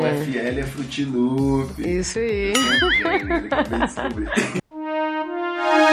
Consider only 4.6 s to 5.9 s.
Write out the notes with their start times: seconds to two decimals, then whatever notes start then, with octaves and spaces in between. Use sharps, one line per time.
4.74 D#4
5.24 F4
5.54 D#4 G#5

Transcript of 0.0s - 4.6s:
o FL é Fruit Loop. Isso aí.